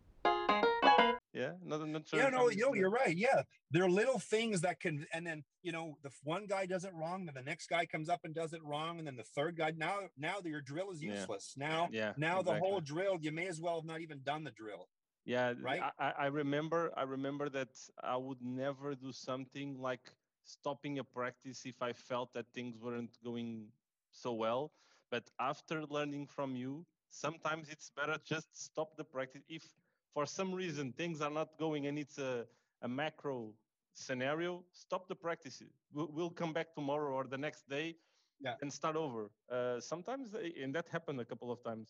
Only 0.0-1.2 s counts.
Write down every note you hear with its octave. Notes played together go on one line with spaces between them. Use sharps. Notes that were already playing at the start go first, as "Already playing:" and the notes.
F4 G#4
G#3 G#4
A#4
F#4 B4 D5 G#5
A#3 B4 F5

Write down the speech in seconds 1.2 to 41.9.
Yeah? Not, not sure yeah no you know, you're right. Yeah. There are little things that can and then you know the one guy does it wrong then the next guy comes up and does it wrong and then the third guy now now your drill is useless. Yeah. now yeah now exactly. the whole drill you may as well have not even done the drill yeah right I, I remember i remember that i would never do something like stopping a practice if i felt that things weren't going so well but after learning from you sometimes it's better just stop the practice if for some reason things are not going and it's a, a macro scenario, stop the practice. We'll, come back tomorrow or the next day yeah. and start over. Uh, sometimes, and that happened a couple of times.